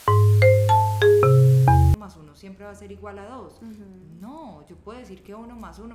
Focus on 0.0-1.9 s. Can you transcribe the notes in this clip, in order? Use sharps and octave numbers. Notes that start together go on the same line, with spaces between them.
G#2
C5
A5
G#4
C3
E2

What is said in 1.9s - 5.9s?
más uno siempre va a ser igual a dos. No, yo puedo decir que uno más uno